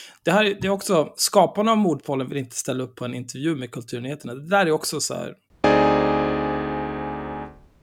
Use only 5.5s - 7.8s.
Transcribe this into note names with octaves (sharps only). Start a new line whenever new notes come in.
D2 C4 D#4 G#4 D5 G#5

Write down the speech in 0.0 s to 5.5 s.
Det här är- det är också, skaparna av Mordpollen vill inte ställa upp på en intervju med Kulturnyheterna. Det där är också så här,